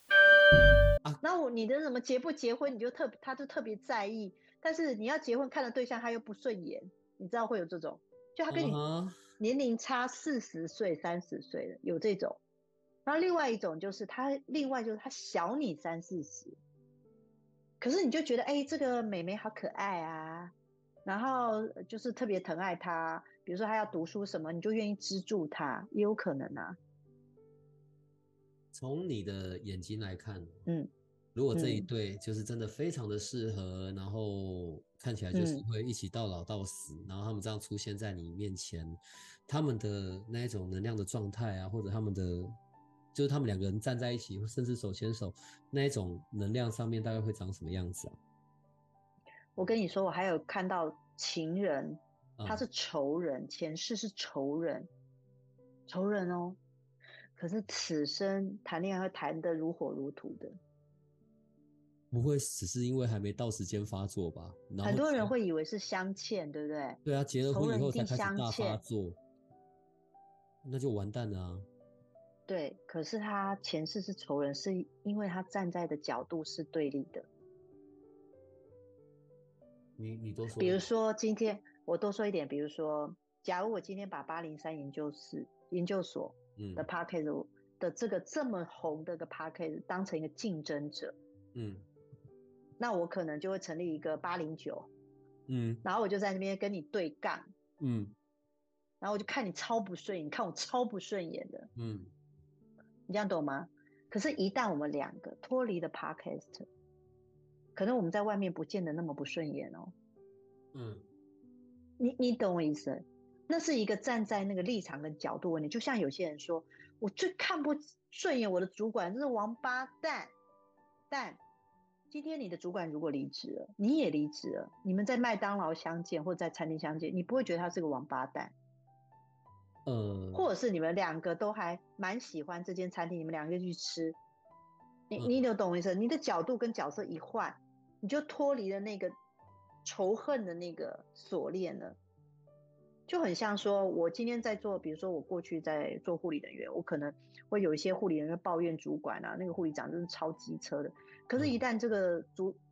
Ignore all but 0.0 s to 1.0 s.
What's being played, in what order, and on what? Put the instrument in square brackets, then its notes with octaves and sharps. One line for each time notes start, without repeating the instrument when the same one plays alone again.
[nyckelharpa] D5 [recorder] G6
[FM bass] G1